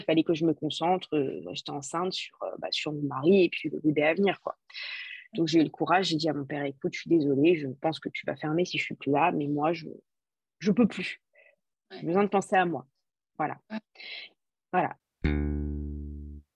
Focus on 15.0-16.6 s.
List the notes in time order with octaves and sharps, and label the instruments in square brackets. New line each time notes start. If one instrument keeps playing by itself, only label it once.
[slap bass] D2